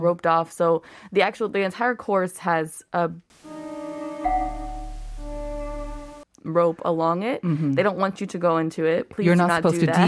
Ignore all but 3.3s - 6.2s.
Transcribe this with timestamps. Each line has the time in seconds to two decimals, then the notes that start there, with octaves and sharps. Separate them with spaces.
3.46 D4 D#4
4.24 D1 F5 F#5
5.20 D4